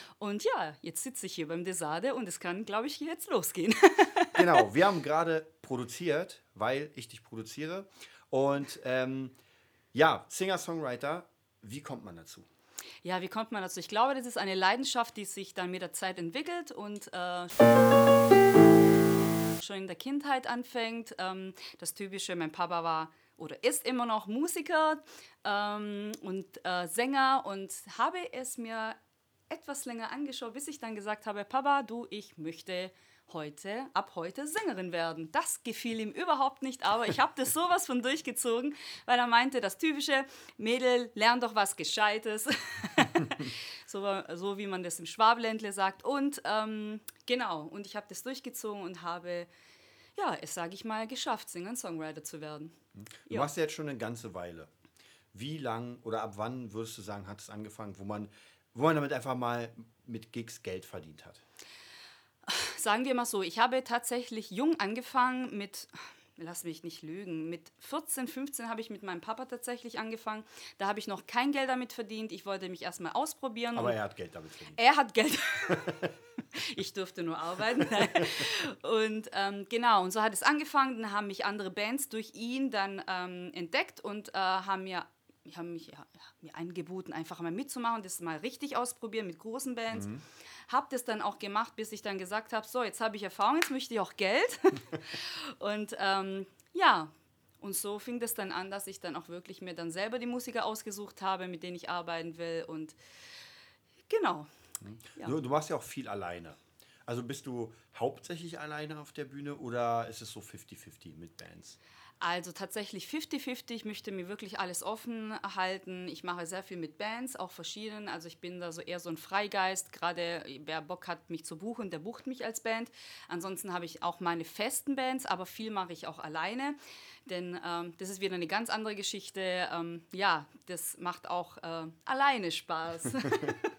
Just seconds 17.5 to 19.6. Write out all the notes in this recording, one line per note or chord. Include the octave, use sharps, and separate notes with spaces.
A#2 D5
C5
C#5
C#5
G4
A2 E3 G4